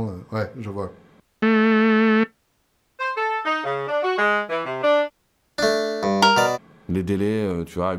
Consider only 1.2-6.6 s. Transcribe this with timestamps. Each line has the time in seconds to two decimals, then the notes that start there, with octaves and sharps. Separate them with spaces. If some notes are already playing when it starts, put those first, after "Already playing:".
1.42 A3
3.00 C5
3.17 A4
3.45 D#4
3.64 C#3
3.88 D4
4.02 F#4
4.18 G#3
4.49 E3
4.65 C3
4.83 D4
5.58 A3 D4
6.03 G2
6.22 A#4
6.37 B2 D5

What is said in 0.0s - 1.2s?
euh, ouais, je vois.